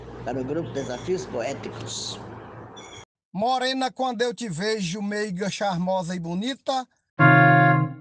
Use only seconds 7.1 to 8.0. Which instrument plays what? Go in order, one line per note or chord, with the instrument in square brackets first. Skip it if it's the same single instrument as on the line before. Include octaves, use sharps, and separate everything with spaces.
[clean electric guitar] C3 D#3 [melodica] F4 C#5 F5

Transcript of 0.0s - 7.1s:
para o grupo Desafios Poéticos. Morena, quando eu te vejo meiga, charmosa e bonita,